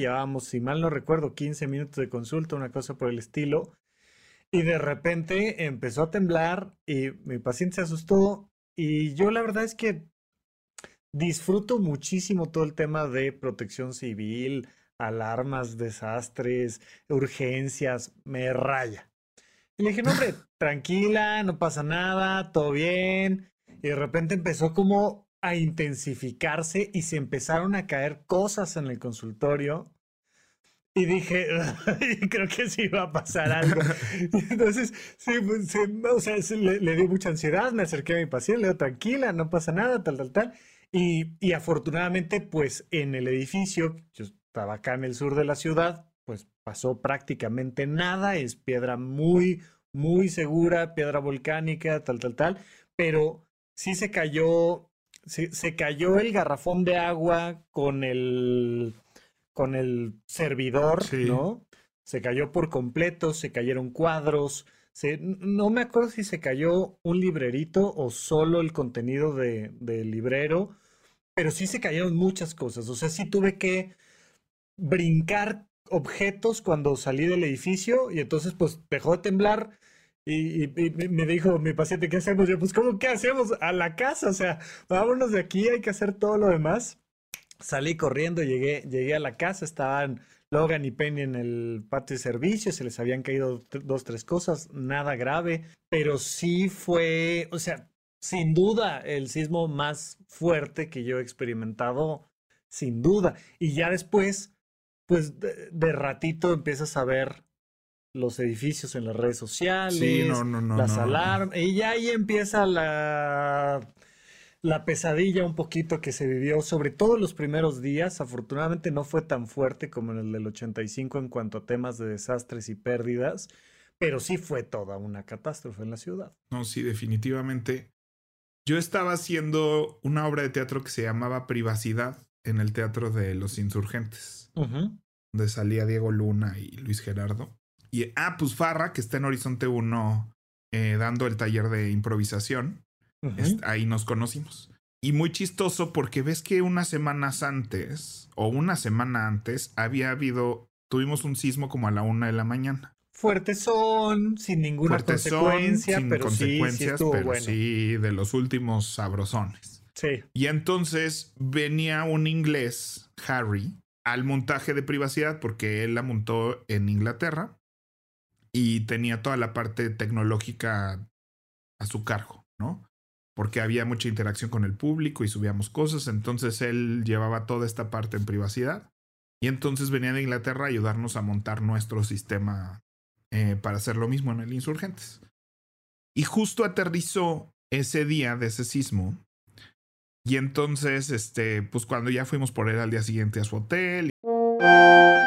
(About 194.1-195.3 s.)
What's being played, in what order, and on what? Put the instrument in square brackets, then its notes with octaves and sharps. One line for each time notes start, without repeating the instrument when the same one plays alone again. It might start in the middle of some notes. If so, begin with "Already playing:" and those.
[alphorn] A#3
[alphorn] F3 [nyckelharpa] G5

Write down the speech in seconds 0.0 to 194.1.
Llevábamos, si mal no recuerdo, 15 minutos de consulta, una cosa por el estilo. Y de repente empezó a temblar y mi paciente se asustó y yo la verdad es que disfruto muchísimo todo el tema de protección civil, alarmas, desastres, urgencias, me raya. Y le dije, no, hombre, tranquila, no pasa nada, todo bien. Y de repente empezó como a intensificarse y se empezaron a caer cosas en el consultorio. Y dije, creo que sí iba a pasar algo. Entonces, sí, pues, o sea, le, le, dio mucha ansiedad, me acerqué a mi paciente, le digo, tranquila, no pasa nada, tal, tal, tal. Y, y afortunadamente, pues en el edificio, yo estaba acá en el sur de la ciudad, pues pasó prácticamente nada, es piedra muy, muy segura, piedra volcánica, tal, tal, tal, pero sí se cayó, se, se cayó el garrafón de agua con el con el servidor, ¿no? Se cayó por completo, se cayeron cuadros, se, no me acuerdo si se cayó un librerito o solo el contenido del de librero, pero sí se cayeron muchas cosas. O sea, sí tuve que brincar objetos cuando salí del edificio y entonces pues dejó de temblar. Y, me dijo mi paciente, ¿qué hacemos? Yo, pues, ¿cómo qué hacemos? A la casa, o sea, vámonos de aquí, hay que hacer todo lo demás. Salí corriendo, llegué, llegué a la casa, estaban Logan y Penny en el patio de servicio, se les habían caído dos, tres cosas, nada grave, pero sí fue, o sea, sin duda el sismo más fuerte que yo he experimentado, sin duda. Y ya después, pues de, ratito empiezas a ver los edificios en las redes sociales, las alarmas, y ya ahí empieza la la pesadilla un poquito que se vivió, sobre todo los primeros días. Afortunadamente no fue tan fuerte como en el del 85 en cuanto a temas de desastres y pérdidas, pero sí fue toda una catástrofe en la ciudad. No, sí, definitivamente. Yo estaba haciendo una obra de teatro que se llamaba Privacidad en el Teatro de los Insurgentes, donde salía Diego Luna y Luis Gerardo. Y, ah, pues Farra, que está en Horizonte 1 eh, dando el taller de improvisación ahí nos conocimos. Y muy chistoso porque ves que unas semanas antes o una semana antes había habido, tuvimos un sismo como a la una de la mañana. Fuertes son, sin ninguna consecuencia, sin pero consecuencias, sí, pero sí de los últimos sabrosones. Sí. Y entonces venía un inglés, Harry, al montaje de privacidad porque él la montó en Inglaterra y tenía toda la parte tecnológica a su cargo, ¿no? Porque había mucha interacción con el público y subíamos cosas, entonces él llevaba toda esta parte en privacidad y entonces venía de Inglaterra a ayudarnos a montar nuestro sistema eh, para hacer lo mismo en el Insurgentes. Y justo aterrizó ese día de ese sismo y entonces, este, pues cuando ya fuimos por él al día siguiente a su hotel